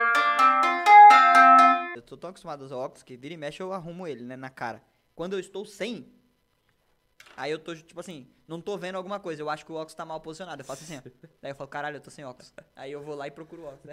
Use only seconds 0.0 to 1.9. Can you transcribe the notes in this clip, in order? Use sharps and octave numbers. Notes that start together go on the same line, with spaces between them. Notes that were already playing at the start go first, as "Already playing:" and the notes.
Already playing: A#3
D4
C4
F4
G#4
C4 F4 F5
C4
F4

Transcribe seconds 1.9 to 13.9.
Eu tô tão acostumado a usar óculos que vira e mexe eu arrumo ele, né, na cara. Quando eu estou sem, aí eu tô, tipo assim, não tô vendo alguma coisa, eu acho que o óculos tá mal posicionado. Eu faço assim, ó. Daí eu falo, caralho, eu tô sem óculos. Aí eu vou lá e procuro o óculos.